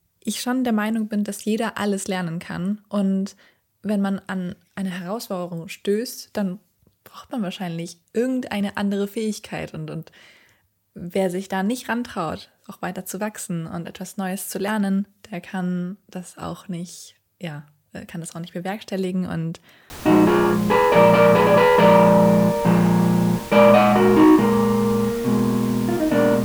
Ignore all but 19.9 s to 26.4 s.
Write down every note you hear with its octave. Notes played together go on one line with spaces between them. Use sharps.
A#2 F3 G#3 D#4 F#4
F4 G#4
G#4 B4
A#2 F3 G#3 A#4 D5
A#4 D5
G#4 B4
D5
G#4 B4
A#2 F3 G#3 A#4 D5
A#2 F3 G#3
A#2 G#3 A#4 D5
D#5 F#5
F#4 A#4
D#4 F#4
A#2 G#3 A#3
B2 G#3
F4
D#4
B2 G#3 A#3 D4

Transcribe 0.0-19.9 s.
ich schon der Meinung bin, dass jeder alles lernen kann. Und wenn man an eine Herausforderung stößt, dann braucht man wahrscheinlich irgendeine andere Fähigkeit. Und, und wer sich da nicht rantraut, auch weiter zu wachsen und etwas Neues zu lernen, der kann das auch nicht, ja, kann das auch nicht bewerkstelligen und